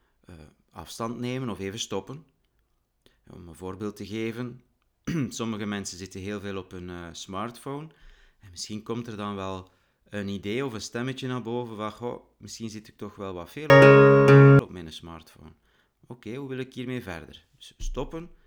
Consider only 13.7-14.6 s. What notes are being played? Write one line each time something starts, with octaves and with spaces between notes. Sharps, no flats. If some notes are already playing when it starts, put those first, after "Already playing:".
Already playing: C#3 A#4 C#5 D#5
G#3
C#3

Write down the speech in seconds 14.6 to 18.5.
op mijn smartphone. Oké, hoe wil ik hiermee verder? Dus stoppen